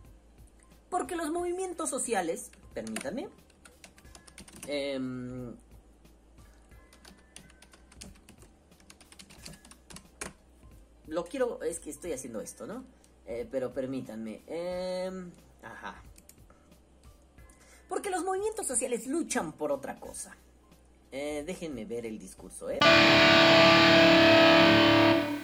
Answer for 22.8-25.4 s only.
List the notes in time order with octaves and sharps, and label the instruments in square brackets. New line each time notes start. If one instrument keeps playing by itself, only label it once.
[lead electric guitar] D4 E4